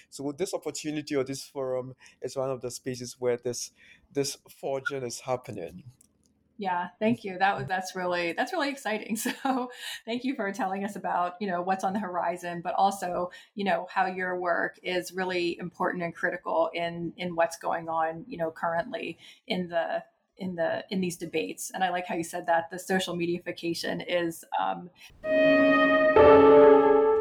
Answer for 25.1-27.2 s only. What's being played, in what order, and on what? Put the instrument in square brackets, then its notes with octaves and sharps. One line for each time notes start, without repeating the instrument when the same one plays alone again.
[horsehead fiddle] C#4 D#5
[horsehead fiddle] C#4 G#4 [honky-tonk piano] A4 D5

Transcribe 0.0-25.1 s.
So this opportunity or this forum is one of the spaces where this this forging is happening. Yeah, thank you. That was that's really that's really exciting. So, thank you for telling us about, you know, what's on the horizon, but also, you know, how your work is really important and critical in in what's going on, you know, currently in the in the in these debates. And I like how you said that the social mediaification is um,